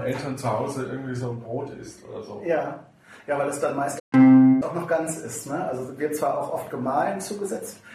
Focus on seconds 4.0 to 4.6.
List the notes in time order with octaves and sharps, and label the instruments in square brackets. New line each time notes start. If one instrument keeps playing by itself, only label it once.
[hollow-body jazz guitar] C3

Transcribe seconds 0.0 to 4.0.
Eltern zu Hause irgendwie so ein Brot isst oder so. Ja. Ja, weil es dann meist